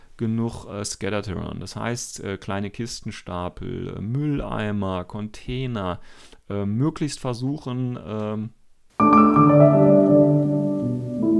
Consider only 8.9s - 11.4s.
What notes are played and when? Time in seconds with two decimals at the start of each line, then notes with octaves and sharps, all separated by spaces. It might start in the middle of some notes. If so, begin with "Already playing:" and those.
9.00 A3 D4 D6
9.13 D6
9.17 E6
9.36 D3 D6
9.49 D5
9.60 E5
9.73 G3 D4
9.84 D5
10.08 D3 D5
10.45 G3 D4
10.82 B2
11.18 A3 E4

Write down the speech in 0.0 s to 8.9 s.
genug äh, Scatterterrain. Das heißt, äh, kleine Kistenstapel, äh, Mülleimer, Container, äh, möglichst versuchen, ähm,